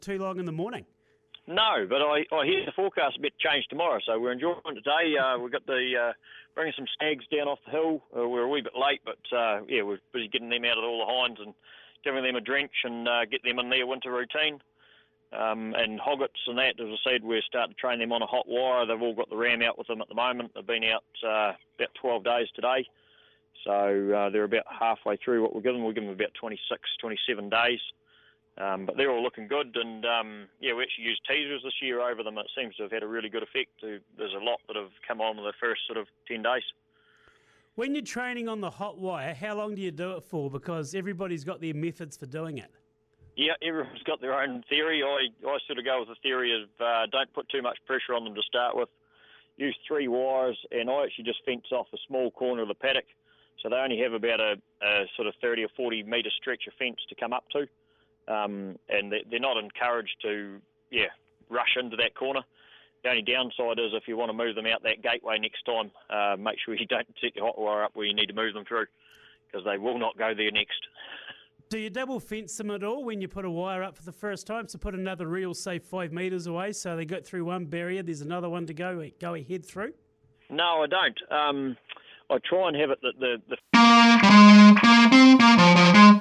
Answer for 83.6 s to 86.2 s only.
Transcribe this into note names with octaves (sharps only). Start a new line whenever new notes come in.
A#3
G3
G#3
A#3
C4
A#3
F3
F3
G#3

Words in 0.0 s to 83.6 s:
too long in the morning. No, but I, I hear the forecast a bit changed tomorrow, so we're enjoying today. Uh, we've got the uh, bringing some snags down off the hill. Uh, we're a wee bit late, but uh, yeah, we're busy getting them out of all the hinds and giving them a drench and uh, get them in their winter routine. Um, and hoggets and that, as I said, we're starting to train them on a hot wire. They've all got the ram out with them at the moment. They've been out uh, about 12 days today. So uh, they're about halfway through what we're giving them. We're giving them about 26, 27 days. Um, but they're all looking good. And um, yeah, we actually used teasers this year over them. It seems to have had a really good effect. There's a lot that have come on in the first sort of 10 days. When you're training on the hot wire, how long do you do it for? Because everybody's got their methods for doing it. Yeah, everyone's got their own theory. I, I sort of go with the theory of uh, don't put too much pressure on them to start with. Use three wires, and I actually just fence off a small corner of the paddock. So they only have about a, a sort of 30 or 40 metre stretch of fence to come up to. Um, and they're not encouraged to, yeah, rush into that corner. The only downside is if you want to move them out that gateway next time, uh, make sure you don't set your hot wire up where you need to move them through because they will not go there next. Do you double fence them at all when you put a wire up for the first time? So put another reel, say five metres away, so they got through one barrier. There's another one to go go ahead through. No, I don't. Um, I try and have it that the, the